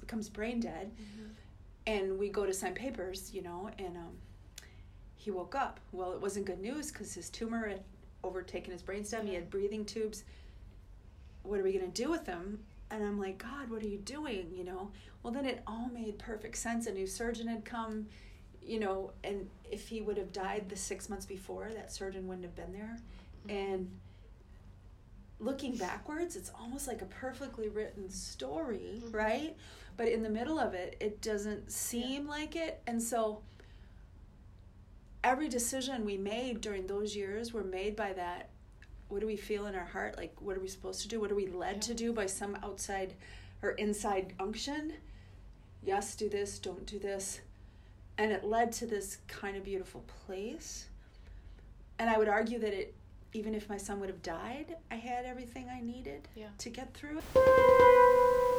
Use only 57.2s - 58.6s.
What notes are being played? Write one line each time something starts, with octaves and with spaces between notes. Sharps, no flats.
C5
C5
B4
C5
B4